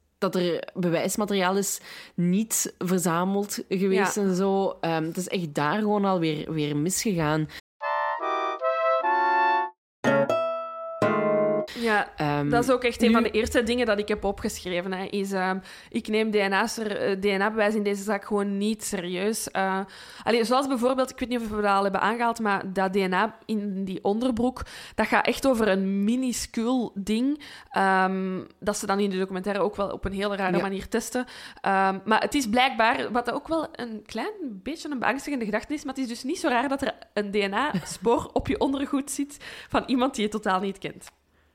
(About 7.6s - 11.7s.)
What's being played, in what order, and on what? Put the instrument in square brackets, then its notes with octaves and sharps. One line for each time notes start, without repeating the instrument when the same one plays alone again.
[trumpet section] D5 E5 F#5 A5 A#5 C6
E4 F#4 G4 A#4 D#5 D6
C5 E5
C#4 F4 F#4 F5 A5
[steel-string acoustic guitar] C#3 A3 C#4
E5
D#3 G#3 A3 F4